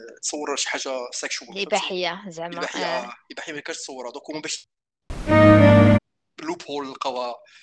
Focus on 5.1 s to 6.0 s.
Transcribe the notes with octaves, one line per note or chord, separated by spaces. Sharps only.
G#2 F3 A#3 D#4
D4